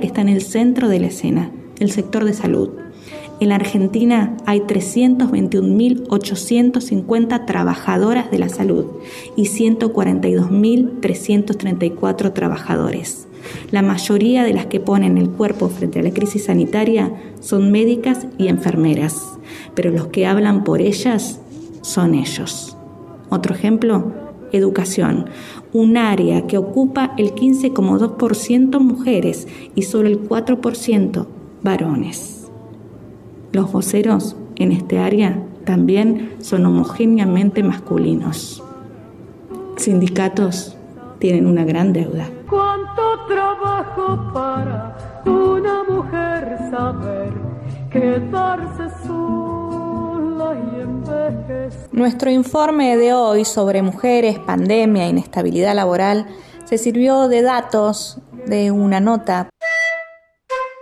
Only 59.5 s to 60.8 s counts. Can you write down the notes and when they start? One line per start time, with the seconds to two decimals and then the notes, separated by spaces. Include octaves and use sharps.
59.62 E5
60.50 C5